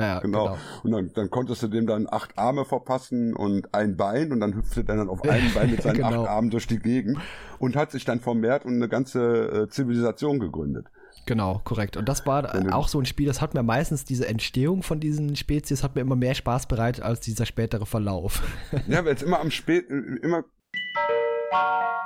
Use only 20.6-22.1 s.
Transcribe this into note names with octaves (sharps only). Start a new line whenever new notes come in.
B6 F#7
D5 A#5 E6 B6
A#4 D5
F#5 A#5 C#6 F6
F5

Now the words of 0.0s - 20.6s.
Ja, genau. genau. Und dann, dann konntest du dem dann acht Arme verpassen und ein Bein und dann hüpfte er dann auf einem Bein mit seinen Genau. acht Armen durch die Gegend und hat sich dann vermehrt und eine ganze äh, Zivilisation gegründet. Genau, korrekt. Und das war auch so ein Spiel, das hat mir meistens diese Entstehung von diesen Spezies, hat mir immer mehr Spaß bereitet als dieser spätere Verlauf. Ja, weil es immer am spät, immer